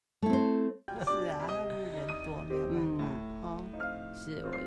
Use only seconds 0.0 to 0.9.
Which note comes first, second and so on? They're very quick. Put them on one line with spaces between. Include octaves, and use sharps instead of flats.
A3 E4 C4 C5